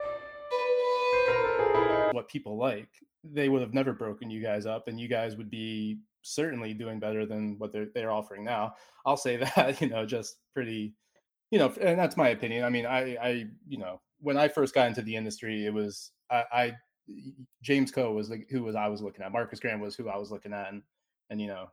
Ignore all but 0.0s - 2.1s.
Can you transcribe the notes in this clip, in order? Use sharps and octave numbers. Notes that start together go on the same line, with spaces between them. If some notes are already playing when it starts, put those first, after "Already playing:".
Already playing: D5
B4
B4
C5
A#4
A4
G#4
E4
D#4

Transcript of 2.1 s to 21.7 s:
what people like, they would have never broken you guys up, and you guys would be certainly doing better than what they're they're offering now. I'll say that, you know, just pretty, you know, and that's my opinion. I mean, I I you know, when I first got into the industry, it was I, I James Koh was like who was I was looking at. Marcas Grant was who I was looking at, and and you know